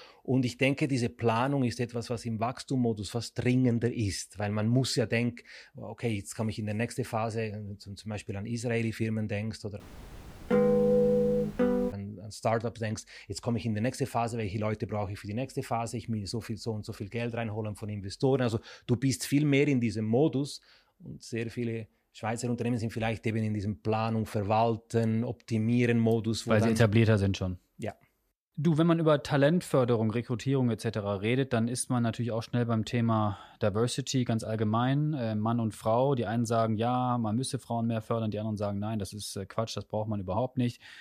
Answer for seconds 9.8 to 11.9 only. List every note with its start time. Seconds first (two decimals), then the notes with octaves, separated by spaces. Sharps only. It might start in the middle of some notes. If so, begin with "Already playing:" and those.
10.51 D#3 G#3 A#3 B4
11.59 G3 B3